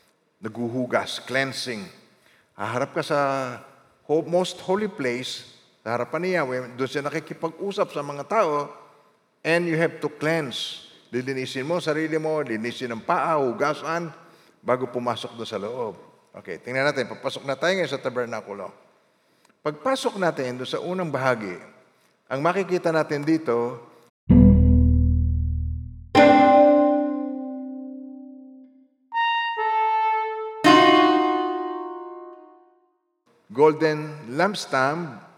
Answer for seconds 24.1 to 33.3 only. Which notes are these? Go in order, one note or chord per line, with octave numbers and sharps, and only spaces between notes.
D#1 G3 B3
C4 D4
A#5
A4
D#4 F4 F#4